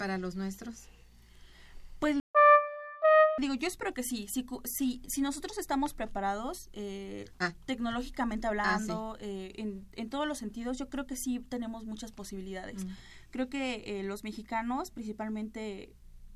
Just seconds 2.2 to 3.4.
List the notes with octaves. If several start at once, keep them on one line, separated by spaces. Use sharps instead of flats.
D5
D#5